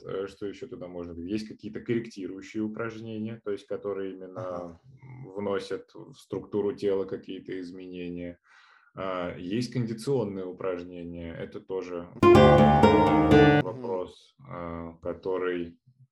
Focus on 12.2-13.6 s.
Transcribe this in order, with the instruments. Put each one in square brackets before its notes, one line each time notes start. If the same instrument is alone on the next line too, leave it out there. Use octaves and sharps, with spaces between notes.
[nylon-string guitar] F4
D2 G4
D2
D#2 A#4
D#2
D3 D5